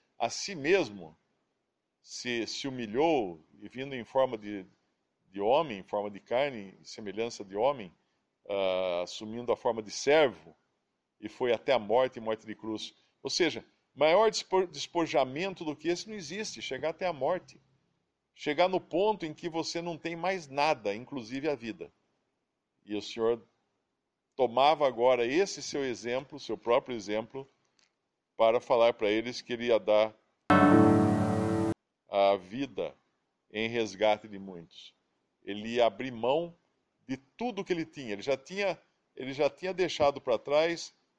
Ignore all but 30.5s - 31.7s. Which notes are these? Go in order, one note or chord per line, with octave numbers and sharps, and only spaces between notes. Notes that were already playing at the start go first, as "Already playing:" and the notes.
Already playing: G2 D3 F#3 A3 D#4 A4
G2
A2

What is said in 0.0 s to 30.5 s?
a si mesmo se, se humilhou e vindo em forma de, de homem, em forma de carne, semelhança de homem, uh, assumindo a forma de servo, e foi até a morte e morte de cruz. Ou seja, maior despojamento do que esse não existe, chegar até a morte. Chegar no ponto em que você não tem mais nada, inclusive a vida. E o Senhor tomava agora esse seu exemplo, seu próprio exemplo, para falar para eles que ele ia dar